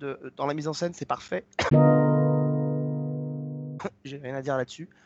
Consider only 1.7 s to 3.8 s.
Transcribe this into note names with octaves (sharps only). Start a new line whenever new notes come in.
D3 B3 F4 A#4 D#5